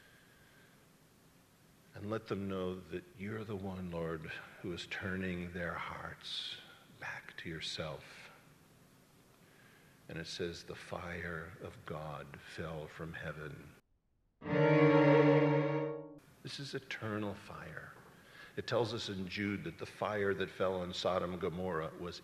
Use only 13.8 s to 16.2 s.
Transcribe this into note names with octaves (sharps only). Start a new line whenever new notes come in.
D3 D#3 A#4 C#5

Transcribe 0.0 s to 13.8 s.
And let them know that you're the one, Lord, who is turning their hearts back to yourself. And it says, the fire of God fell from heaven.